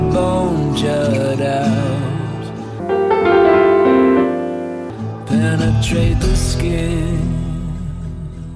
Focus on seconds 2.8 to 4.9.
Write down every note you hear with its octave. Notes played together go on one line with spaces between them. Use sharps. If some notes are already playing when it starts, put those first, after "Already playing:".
Already playing: G2 F3
A#3 G4
A4
G2 F4
G4
E4
G2 F4
A#3 C4
F3 D4